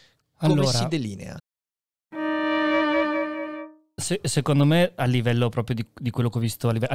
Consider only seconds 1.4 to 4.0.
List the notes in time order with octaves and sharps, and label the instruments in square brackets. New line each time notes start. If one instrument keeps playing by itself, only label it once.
[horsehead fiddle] D#4 D5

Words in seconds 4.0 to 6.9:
Se- secondo me, a livello proprio di, di quello che ho visto a, live- a